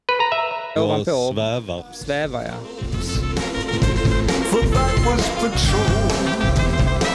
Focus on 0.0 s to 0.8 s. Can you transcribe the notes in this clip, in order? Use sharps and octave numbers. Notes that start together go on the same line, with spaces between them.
B4
A#5
E5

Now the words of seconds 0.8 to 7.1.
där ovanpå och svävar. svävar. Ja. That was patrol.